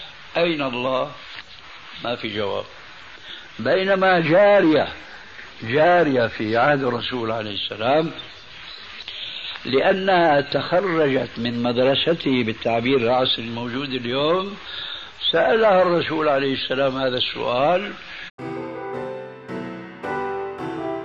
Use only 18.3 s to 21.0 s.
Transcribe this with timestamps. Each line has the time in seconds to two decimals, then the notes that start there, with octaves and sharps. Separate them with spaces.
18.38 C2 C3 E3 B3 G4 B4
18.56 A4 C5
18.75 G4 B4
18.93 C3 G3 C4 F#4 A4 C5
19.48 C2 B2 F#3 A3 E4
20.03 E2 D3 G3 D4 F#4 G4 B4
20.58 D2 C3 E3 F#4 A4
20.77 E4 G4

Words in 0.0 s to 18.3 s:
أين الله؟ ما في جواب. بينما جارية جارية في عهد الرسول عليه السلام لأنها تخرجت من مدرسته بالتعبير العصري الموجود اليوم سألها الرسول عليه السلام هذا السؤال